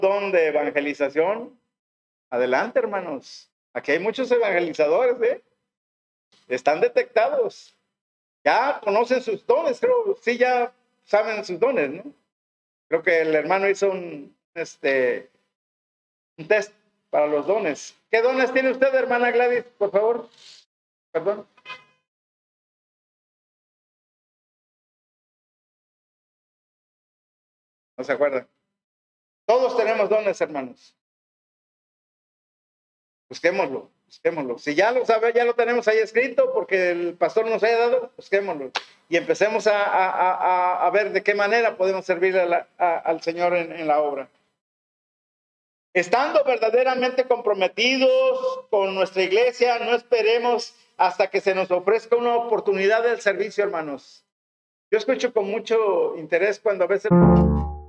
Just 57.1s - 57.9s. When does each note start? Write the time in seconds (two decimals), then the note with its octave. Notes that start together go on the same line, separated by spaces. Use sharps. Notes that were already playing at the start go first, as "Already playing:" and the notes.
Already playing: F3
57.22 D2